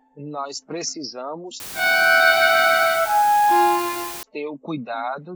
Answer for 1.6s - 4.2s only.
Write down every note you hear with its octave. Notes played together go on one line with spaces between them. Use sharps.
E5 F#5 G5
G#5
F4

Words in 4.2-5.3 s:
ter o cuidado